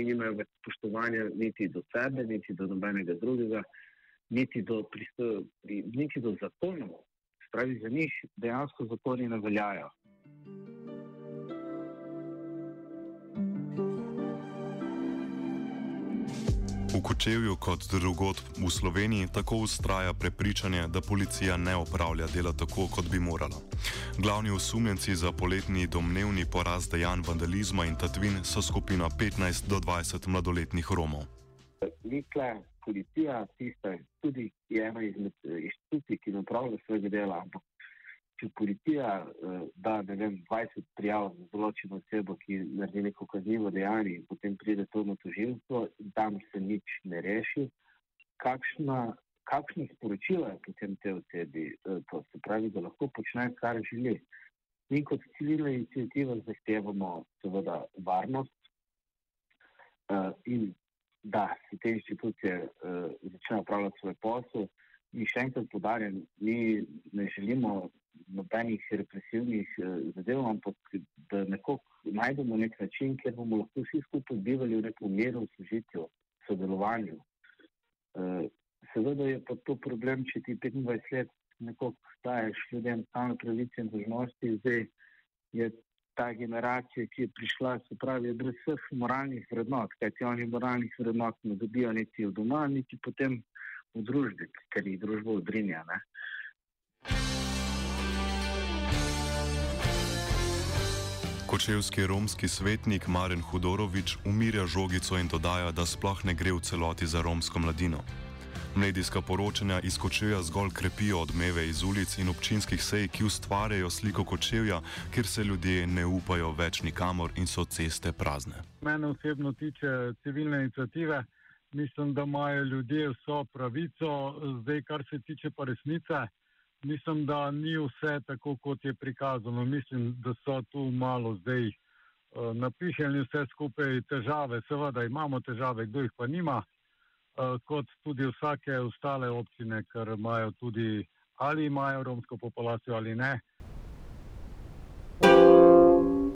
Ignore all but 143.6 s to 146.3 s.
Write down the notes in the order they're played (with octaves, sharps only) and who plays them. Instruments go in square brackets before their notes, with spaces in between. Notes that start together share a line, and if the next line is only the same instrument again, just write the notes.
[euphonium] F3 [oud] C#4 G4 B4